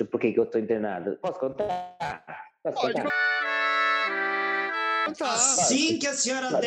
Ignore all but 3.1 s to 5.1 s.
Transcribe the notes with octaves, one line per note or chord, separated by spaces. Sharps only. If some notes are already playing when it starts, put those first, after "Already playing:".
Already playing: F#4 A4 D5 F#5
D4 A4 C#5 E5
G3 C#4 E4 G4
E4 A4 E5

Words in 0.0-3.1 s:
Por que, que eu tô internada? Posso contar? Posso Pode contar.